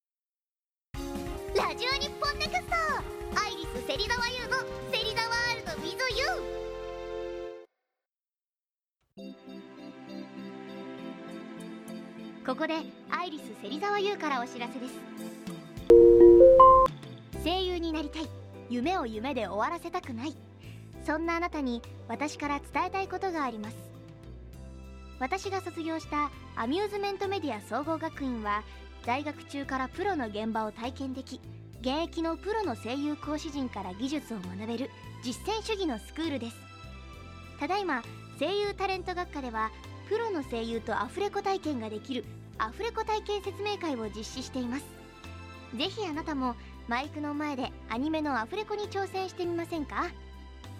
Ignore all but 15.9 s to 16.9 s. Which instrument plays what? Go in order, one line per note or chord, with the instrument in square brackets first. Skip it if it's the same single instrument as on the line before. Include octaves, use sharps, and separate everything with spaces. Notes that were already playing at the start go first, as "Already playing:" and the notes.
Already playing: [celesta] F4 A#4
F4
F4
C5
C6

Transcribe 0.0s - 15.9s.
ラジオ日本ネクストアイリス芹沢優の「芹沢ワールド with you」ここでアイリス芹沢優からお知らせです